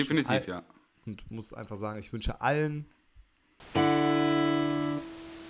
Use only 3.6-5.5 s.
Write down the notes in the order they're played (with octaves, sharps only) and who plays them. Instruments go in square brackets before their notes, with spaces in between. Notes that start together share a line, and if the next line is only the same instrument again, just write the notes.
[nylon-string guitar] D3 F#5 [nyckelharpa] E4